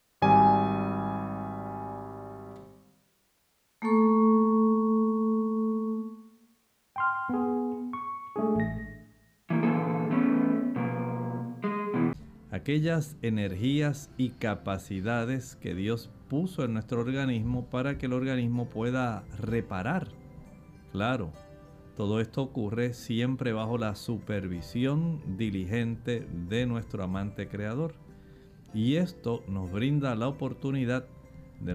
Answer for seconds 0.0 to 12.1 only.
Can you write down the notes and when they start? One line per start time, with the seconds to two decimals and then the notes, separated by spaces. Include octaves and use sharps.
0.22 G#1 G3 G#5
3.82 A3 A#3 A4 C#6
6.96 G5 C6 F6
7.29 B3 G#4
7.93 C#6
8.36 G#3 A3 D4 G#4
8.55 A1 A#6
9.50 E3 A#3
9.63 A#2 D3 E3 A#3 G#4 A4
10.10 E2 A3 B3 C#4
10.76 B2 F3 A#3
11.64 G#3
11.94 B2 E3